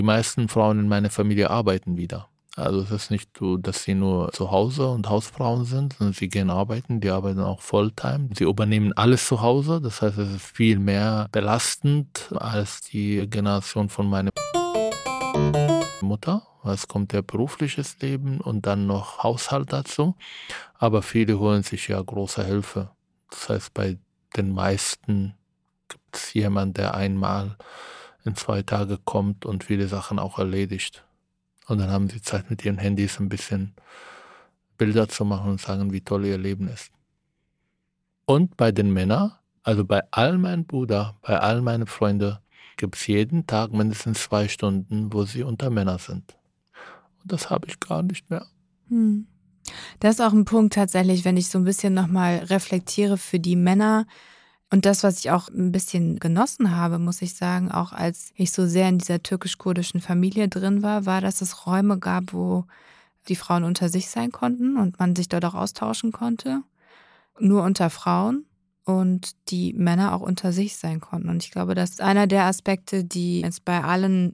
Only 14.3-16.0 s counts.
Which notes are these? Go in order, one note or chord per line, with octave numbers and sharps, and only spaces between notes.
D5
F4
A3
C#5
C4
C4
D2
D3
E4
C#5